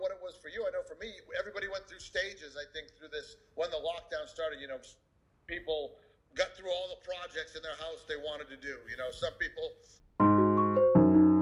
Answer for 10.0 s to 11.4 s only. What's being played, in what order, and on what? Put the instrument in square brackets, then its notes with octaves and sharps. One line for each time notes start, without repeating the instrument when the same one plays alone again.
[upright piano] G#2 [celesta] C6
[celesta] F#4
C#6
C5
[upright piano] F#2 [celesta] D#4
[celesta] D#4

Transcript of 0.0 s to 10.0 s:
what it was for you. I know for me, everybody went through stages. I think through this when the lockdown started. You know, people got through all the projects in their house they wanted to do. You know, some people